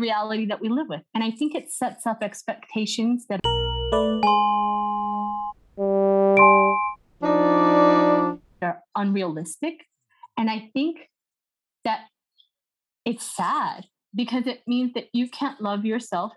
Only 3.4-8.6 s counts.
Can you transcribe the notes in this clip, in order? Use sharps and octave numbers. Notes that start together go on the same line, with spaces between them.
B1 A#4 F#7
A3 B4 D5
G#3 G#5 C6
G3
G#5 C6 D7
F3 D4 D#4 D5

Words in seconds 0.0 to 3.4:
reality that we live with. And I think it sets up expectations that